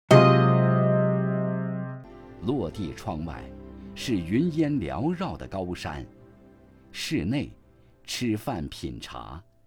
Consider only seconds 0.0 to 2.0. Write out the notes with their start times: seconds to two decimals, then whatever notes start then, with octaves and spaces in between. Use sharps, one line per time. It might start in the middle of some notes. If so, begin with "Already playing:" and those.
0.11 C3 F#3 G#3 F4 D#5